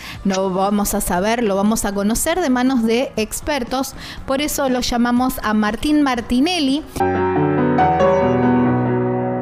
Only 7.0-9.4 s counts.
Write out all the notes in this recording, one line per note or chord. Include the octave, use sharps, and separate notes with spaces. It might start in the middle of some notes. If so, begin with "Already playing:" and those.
Already playing: F#2 G5
F#3
D3
B3
E2 F#5
G3 C#5
B2
B3
B1
F#3